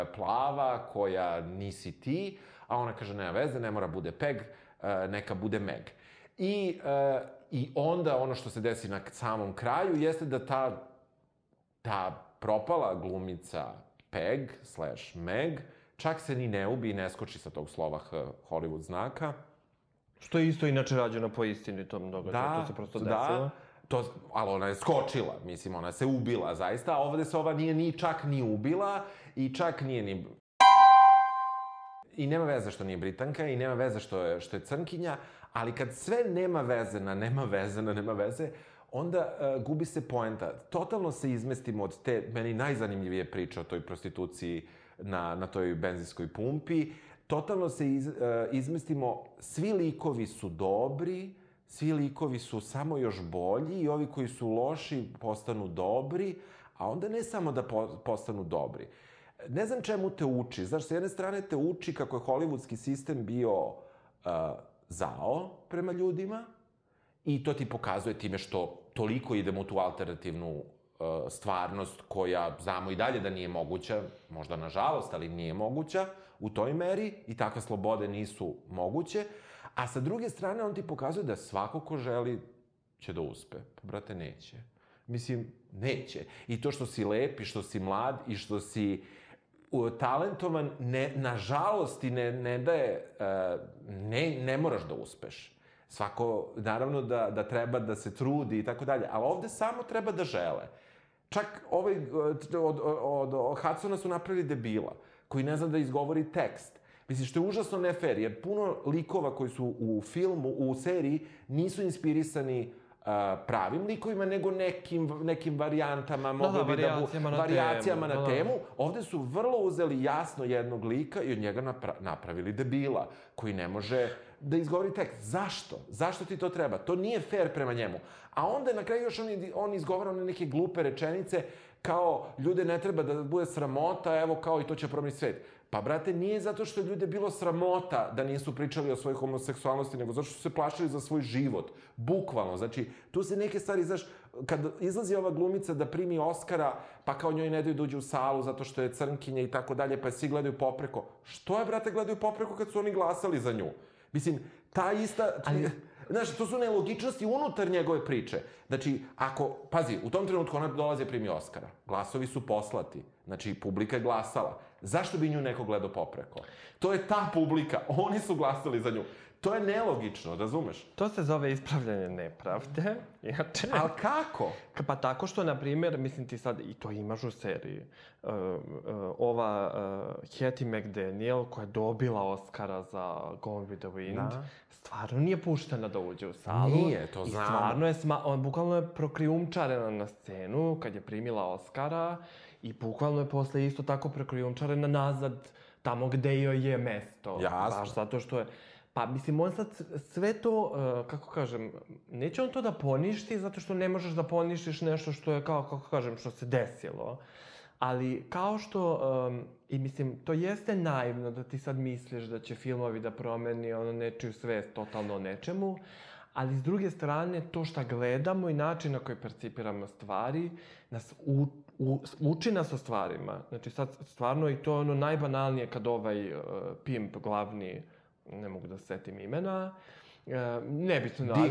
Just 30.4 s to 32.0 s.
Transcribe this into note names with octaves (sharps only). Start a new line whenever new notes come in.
G5 B5 C6